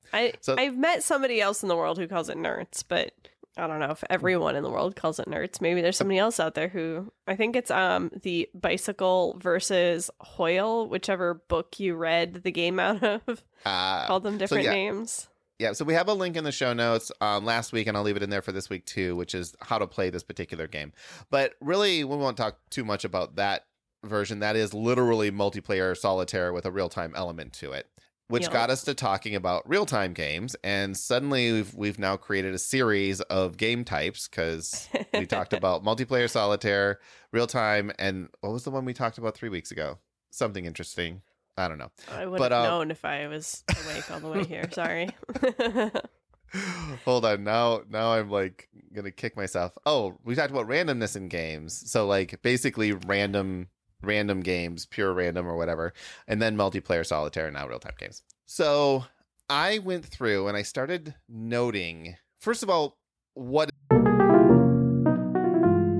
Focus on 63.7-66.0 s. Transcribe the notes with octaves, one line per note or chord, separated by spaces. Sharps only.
C2 B2 G3 A#3 A4
G#4
G4
E4
F4
E2 C3 F3 A#3 C#4
B2 F#3 B3 D#4
F#4
F4
E4
G2 E3 G#3 F4